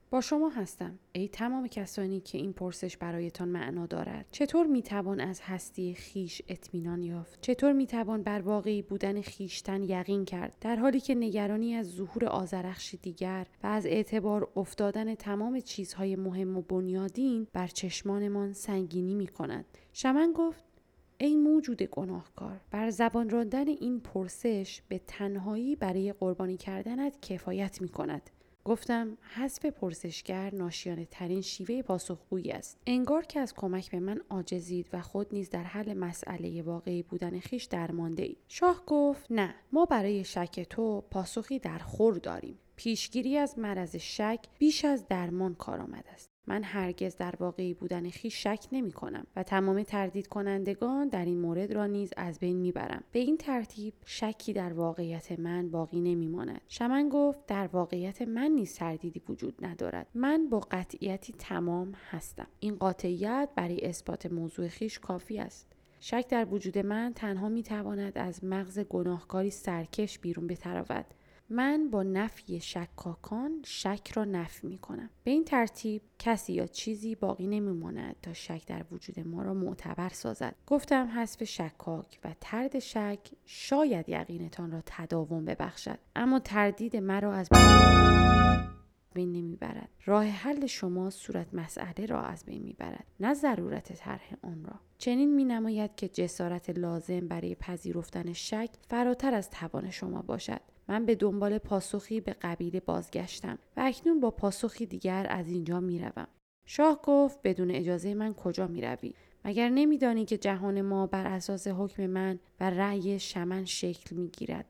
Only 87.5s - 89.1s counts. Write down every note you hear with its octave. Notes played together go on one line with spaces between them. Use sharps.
A#1 F2 G#3 F#5 D#6 A6